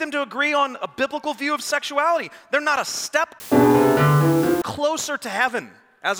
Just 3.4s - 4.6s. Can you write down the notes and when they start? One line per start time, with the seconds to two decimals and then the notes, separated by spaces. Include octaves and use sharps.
3.51 B2 B3 D4 G#4
3.74 C3
3.97 D3
4.21 E3
4.43 F3